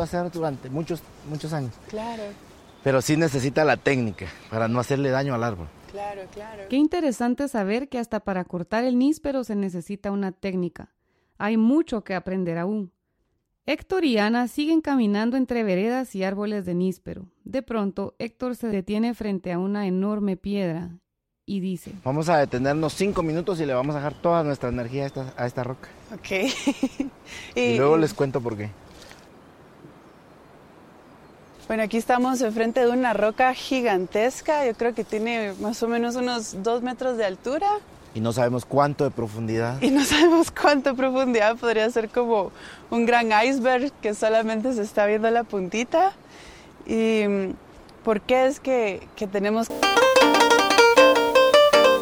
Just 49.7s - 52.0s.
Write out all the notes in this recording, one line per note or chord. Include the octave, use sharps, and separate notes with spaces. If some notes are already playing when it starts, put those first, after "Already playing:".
Already playing: C3 A#3 D4
G4
A#4
C5
C5
C3 A#3 D4 A#4
G4
A#4
A#4
G4
G4
A#4
C3 A#3 D4 C5
A#4
C5
D5
G3 A#3 D4 D5
C5